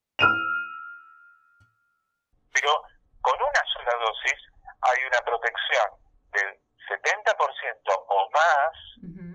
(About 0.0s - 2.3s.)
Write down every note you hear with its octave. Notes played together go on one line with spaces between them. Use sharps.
E6 F6 D#7 F7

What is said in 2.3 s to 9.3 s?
Pero con una sola dosis hay una protección del 70% o más,